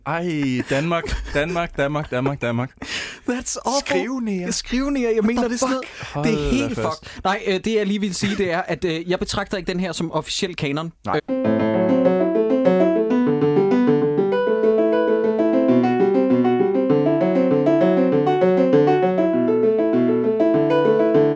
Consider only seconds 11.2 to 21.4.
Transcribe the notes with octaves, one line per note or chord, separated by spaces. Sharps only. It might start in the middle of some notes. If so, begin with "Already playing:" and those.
C4
A2
A2
F#3
C4
F#3
E4
A3
C4
F#3
E4
A3
B3
D3
D3
G3
B3
D3
D3
G3
B4
A3
A3
E4
B4
A3
A3
E4
C4
B2
F#4
G3
C4
B2
F#4
G3
C4
D3
E4
F#3
C4
D3
E4
F#3
C4
D3
F#4
F#3
C4
D3
F#4
F#3
E4
B2
A4
A3
E4
B2
A4
A3
E4
D3
B4
A3
E4
D3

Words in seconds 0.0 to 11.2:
Ej, Danmark, Danmark, Danmark, Danmark, Danmark. That's awful. Skrivenier. Skrivenier, jeg mener det sådan. Det er helt fuck. Nej, øh, det jeg lige vil sige, det er, at øh, jeg betragter ikke den her som officiel kanon. Nej.